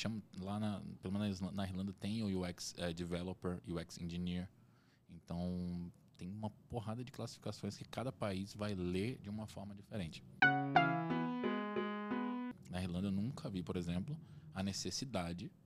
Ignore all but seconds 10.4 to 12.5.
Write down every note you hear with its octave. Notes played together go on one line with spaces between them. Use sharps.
C#3 F#5
E3 F5
B3
G#3
G#3
B3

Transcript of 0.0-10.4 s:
Chama, lá na, pelo menos na Irlanda tem o UX é, developer, UX engineer. Então tem uma porrada de classificações que cada país vai ler de uma forma diferente.